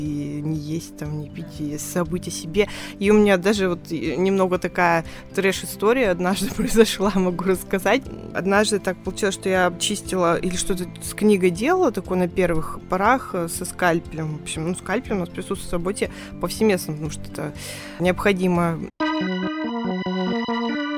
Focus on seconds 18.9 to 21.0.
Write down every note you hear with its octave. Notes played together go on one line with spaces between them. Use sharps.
D#4 B5
F#3
D#4
A#3
F#3
F#3
A#3
A#3
D4